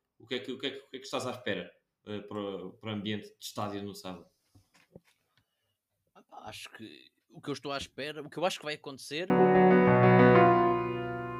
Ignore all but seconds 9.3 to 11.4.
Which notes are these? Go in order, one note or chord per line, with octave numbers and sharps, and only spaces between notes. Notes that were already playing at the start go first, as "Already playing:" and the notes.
Already playing: D3 F#3 B3
F#4
F#3
B3
B2
F#3
B3
F4